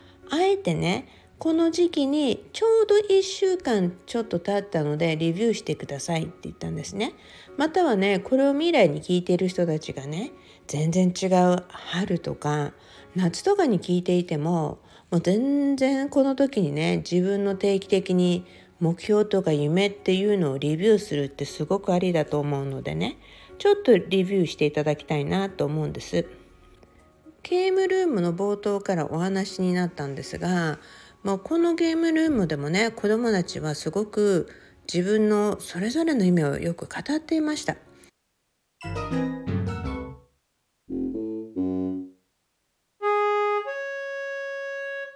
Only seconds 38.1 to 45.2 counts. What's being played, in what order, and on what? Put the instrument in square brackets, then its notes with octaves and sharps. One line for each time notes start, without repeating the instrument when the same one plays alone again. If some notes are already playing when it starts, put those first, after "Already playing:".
[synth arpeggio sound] G1 E3 F5 B5 E7
D4 A#4 D#5 D#6
E3 C4 B4 G#5 A#6
G2 A#2 C#3 F#3 A3
E2 A#4 F#5 E6
C#2 C3 A4 B4 C#6
[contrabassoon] F1
A2
F#2
[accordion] G#4
C#5